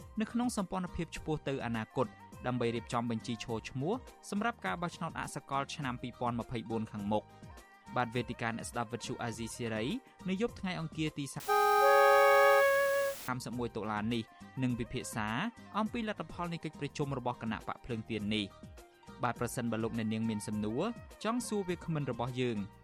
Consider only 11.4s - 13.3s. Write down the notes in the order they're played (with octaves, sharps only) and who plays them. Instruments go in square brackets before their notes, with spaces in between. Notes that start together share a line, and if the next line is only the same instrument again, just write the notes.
[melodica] G#4 G5
[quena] C#5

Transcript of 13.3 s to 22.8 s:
31តុលានេះ នឹងពិភាក្សាអំពីលទ្ធផលនៃកិច្ចប្រជុំរបស់គណៈបកភ្លើងទៀននេះបាទប្រសិនបើលោកអ្នកនាងមានសំណួរចង់សួរវាគ្មិនរបស់យើង